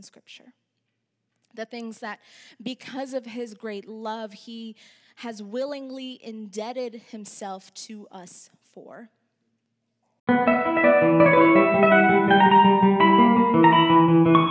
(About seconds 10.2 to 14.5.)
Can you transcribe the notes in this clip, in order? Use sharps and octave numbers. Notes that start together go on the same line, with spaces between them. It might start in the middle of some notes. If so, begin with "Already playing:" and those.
B3
B3 E5
E4
E5
B3 D5
E3
E4 D5
C#5
B4
E4 C#5
G3 E5
G3
E5
E4 F#5
G3
G3 G5
A#5
G3
A#5
G3
G3
E4 B5
A#3
A#3
E3
A#5
E4 B5
E3
E3
E3
C#6